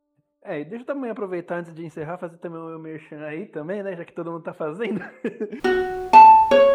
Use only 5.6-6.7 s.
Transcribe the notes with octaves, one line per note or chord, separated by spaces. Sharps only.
F#4
A5
C#5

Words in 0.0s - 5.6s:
É, e deixa eu também aproveitar antes de encerrar, fazer também o meu merchan aí também, né? Já que todo mundo tá fazendo.